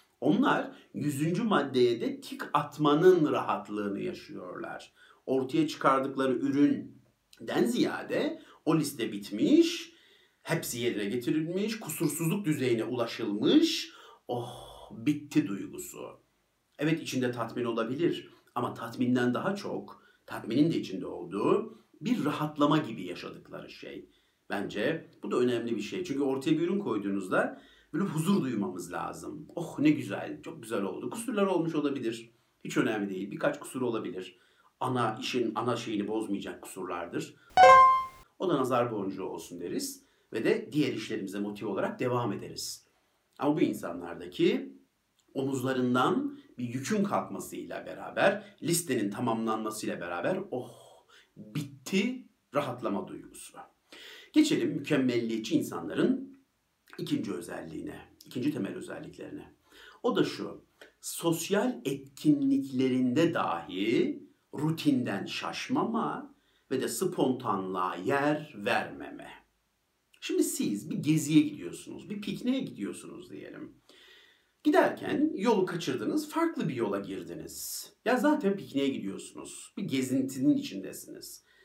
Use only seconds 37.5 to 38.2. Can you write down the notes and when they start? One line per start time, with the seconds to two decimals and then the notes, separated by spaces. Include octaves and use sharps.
37.57 F#5
37.63 C5
37.69 C6